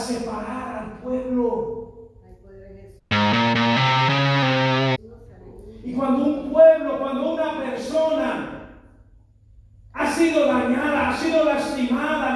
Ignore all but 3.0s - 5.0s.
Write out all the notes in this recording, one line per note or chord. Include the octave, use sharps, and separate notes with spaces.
G#2
A#2
A#2
C3
C#3
C3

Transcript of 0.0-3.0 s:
separar al pueblo.